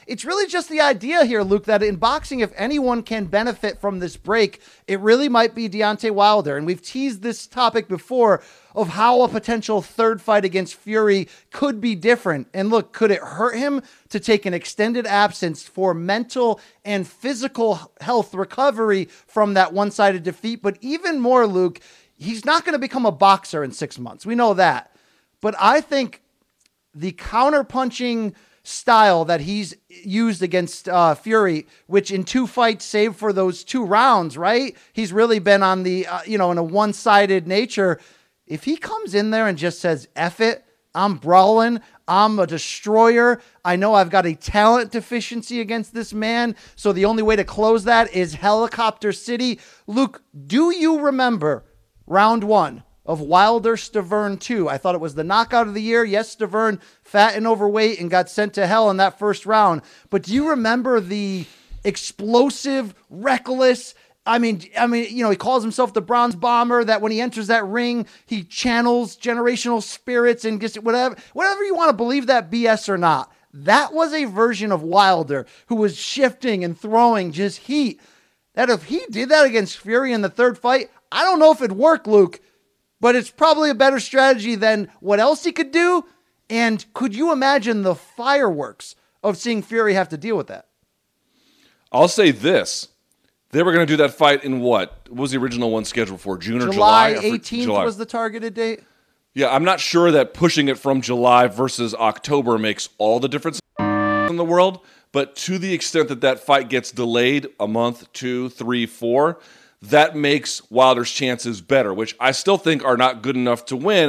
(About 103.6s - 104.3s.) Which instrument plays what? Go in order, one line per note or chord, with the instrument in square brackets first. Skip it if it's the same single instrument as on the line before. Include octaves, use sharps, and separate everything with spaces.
[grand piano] G#2 [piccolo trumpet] D5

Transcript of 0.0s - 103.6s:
It's really just the idea here, Luke, that in boxing, if anyone can benefit from this break, it really might be Deontay Wilder. And we've teased this topic before of how a potential third fight against Fury could be different. And look, could it hurt him to take an extended absence for mental and physical health recovery from that one sided defeat? But even more, Luke, he's not going to become a boxer in six months. We know that. But I think the counterpunching style that he's used against uh, Fury, which in two fights, save for those two rounds, right? He's really been on the, uh, you know, in a one sided nature. If he comes in there and just says, F it, I'm brawling, I'm a destroyer. I know I've got a talent deficiency against this man. So the only way to close that is Helicopter City. Luke, do you remember round one of Wilder Stiverne 2? I thought it was the knockout of the year. Yes, Stiverne, fat and overweight, and got sent to hell in that first round. But do you remember the explosive, reckless, I mean, I mean, you know, he calls himself the Bronze Bomber. That when he enters that ring, he channels generational spirits and gets whatever, whatever you want to believe that BS or not. That was a version of Wilder who was shifting and throwing just heat. That if he did that against Fury in the third fight, I don't know if it'd work, Luke, but it's probably a better strategy than what else he could do. And could you imagine the fireworks of seeing Fury have to deal with that? I'll say this. They were going to do that fight in what? What was the original one scheduled for? June or July July? 18th July. was the targeted date. Yeah, I'm not sure that pushing it from July versus October makes all the difference